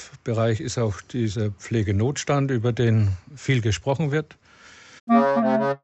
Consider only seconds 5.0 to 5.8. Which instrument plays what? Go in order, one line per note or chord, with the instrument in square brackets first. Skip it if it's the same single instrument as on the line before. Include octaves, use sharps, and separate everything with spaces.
[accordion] C#3 [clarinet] A#3
[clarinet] A#3
[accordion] C3 [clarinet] A3
[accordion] C#3